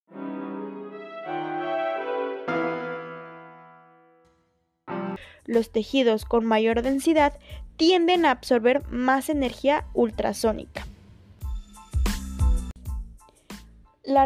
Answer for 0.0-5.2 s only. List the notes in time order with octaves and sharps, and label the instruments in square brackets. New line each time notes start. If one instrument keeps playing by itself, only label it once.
[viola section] E3 G3 B3 C#4 D#4
G#4
E5
D#3 F4 C#5 D5 F#5 G5
C#5 E5 G5
C#4 G4 A4 B4
[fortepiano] E3 B3 E4 F5 F6
C3 F3 G3